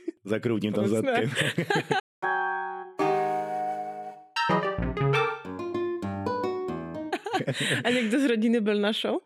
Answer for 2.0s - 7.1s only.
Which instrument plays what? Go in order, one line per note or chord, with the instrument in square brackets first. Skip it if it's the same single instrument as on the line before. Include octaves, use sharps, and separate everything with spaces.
[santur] F#3 G5 G#5
[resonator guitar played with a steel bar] D#3 G#3 D#4 [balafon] G4 G5 [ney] F#5
[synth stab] A#5 E6 G6 A6 A#6
E3 F#3 E4 G#4 D#5
G4 D5
A#1 C3
C#3 G#4
A4 A#4 G5 A5 D6
[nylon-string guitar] F#2
F4
F4
G2
B4
F#4
E2
D#4